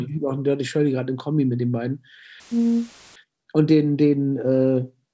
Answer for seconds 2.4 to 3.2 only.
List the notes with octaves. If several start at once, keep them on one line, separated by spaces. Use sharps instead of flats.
A#3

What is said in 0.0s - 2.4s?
ich liebe auch einen Dirty Shirley gerade im Kombi mit den beiden.